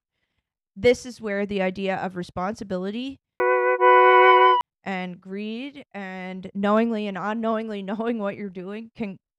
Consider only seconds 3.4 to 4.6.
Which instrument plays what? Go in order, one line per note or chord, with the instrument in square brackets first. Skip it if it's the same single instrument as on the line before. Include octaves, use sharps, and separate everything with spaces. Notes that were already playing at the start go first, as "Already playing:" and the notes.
Already playing: [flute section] F#4 B4
F#4 B4 B5